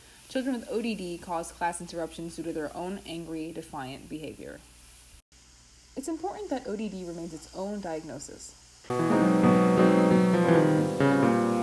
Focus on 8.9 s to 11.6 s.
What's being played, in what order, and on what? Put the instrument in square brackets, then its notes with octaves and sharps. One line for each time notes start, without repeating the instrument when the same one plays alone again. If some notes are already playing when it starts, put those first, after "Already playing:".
Already playing: [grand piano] B2
[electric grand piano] E3
[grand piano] G#3 C4 D#4
[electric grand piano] F#3
[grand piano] B2 [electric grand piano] F#3
[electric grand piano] F#3 [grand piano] G#3 C4 D#4
[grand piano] B2 [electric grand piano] F#3
[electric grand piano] F3
[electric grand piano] E3 [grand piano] G3 C4 F4
[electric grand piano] D#3
[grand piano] B2
[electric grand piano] C#3
[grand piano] G3 C4 F4
[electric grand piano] A#2